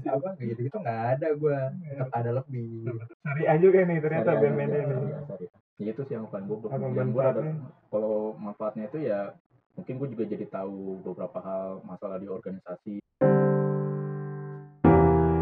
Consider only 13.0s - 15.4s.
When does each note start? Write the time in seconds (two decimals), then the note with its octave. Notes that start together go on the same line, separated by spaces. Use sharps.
13.21 D3 G3 C4
14.84 E2 C3 E3 A#3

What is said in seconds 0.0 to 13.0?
apa kayak gitu gitu nggak ada gue tetap ada lebih Syariah juga nih ternyata juga, ini. syariah. Ya itu sih yang paling. Apa Yang gua ada- kalau manfaatnya itu ya mungkin gue juga jadi tahu beberapa hal masalah di organisasi